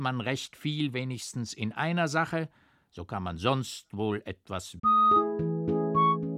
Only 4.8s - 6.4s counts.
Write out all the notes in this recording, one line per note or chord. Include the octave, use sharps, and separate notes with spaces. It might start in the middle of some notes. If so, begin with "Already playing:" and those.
A3 D#6
E4 G#4
E3
A3 C#4 E4 G#4
E3 C#6
C#4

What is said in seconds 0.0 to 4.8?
man recht viel wenigstens in einer Sache, so kann man sonst wohl etwas